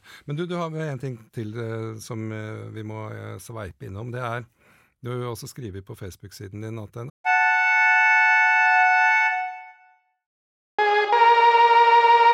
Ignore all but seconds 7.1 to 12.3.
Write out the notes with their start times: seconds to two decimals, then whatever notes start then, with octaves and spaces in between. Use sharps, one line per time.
7.26 F#5 A5
10.79 G#4
11.12 A#4